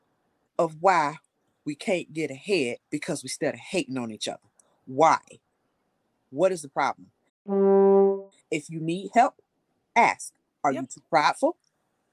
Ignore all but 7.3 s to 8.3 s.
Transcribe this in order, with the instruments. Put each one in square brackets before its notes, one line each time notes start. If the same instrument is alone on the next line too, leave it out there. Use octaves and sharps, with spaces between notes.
[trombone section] G3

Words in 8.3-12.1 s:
If you need help, ask. Are Yep. you too prideful?